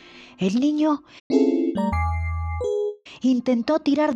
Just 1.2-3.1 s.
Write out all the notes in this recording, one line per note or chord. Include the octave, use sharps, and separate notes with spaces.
C4 C#4 E4 F4 G#4 A4
G3 A3 D5 A#5
E2 G#5 D6 C7
G#4 B4